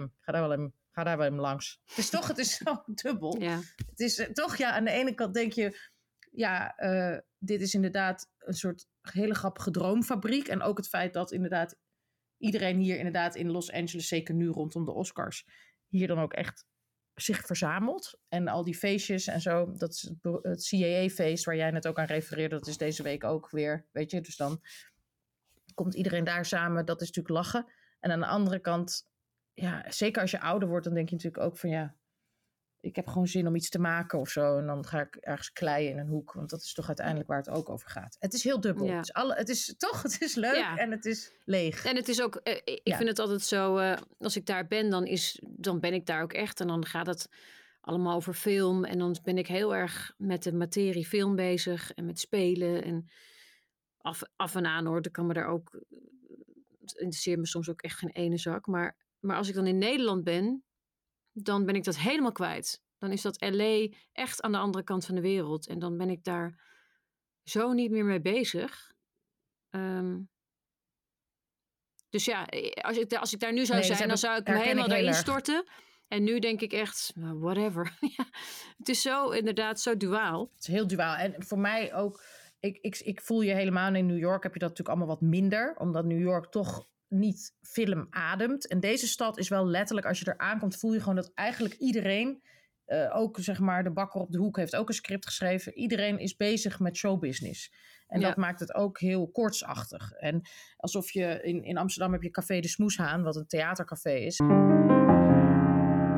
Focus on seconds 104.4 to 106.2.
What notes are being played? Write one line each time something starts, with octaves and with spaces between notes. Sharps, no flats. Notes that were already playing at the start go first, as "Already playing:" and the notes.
Already playing: D3
G3
D#4
C4
F2
C#3